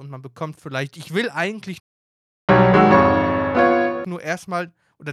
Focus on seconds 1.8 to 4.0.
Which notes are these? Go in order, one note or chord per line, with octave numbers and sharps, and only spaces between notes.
B1 F#3 G3 C#5
D#3 G#3 F#4 E6
G#1 F2 C#5 C#6
B3 F4 C#5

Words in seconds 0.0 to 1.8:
und man bekommt vielleicht. Ich will eigentlich